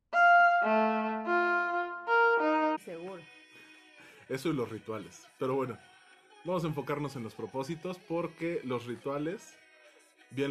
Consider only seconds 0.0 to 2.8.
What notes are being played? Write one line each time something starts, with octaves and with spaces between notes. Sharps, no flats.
F5
A3
F4
A#4
D#4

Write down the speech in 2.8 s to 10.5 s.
seguro. Eso y los rituales. Pero bueno, vamos a enfocarnos en los propósitos porque los rituales, bien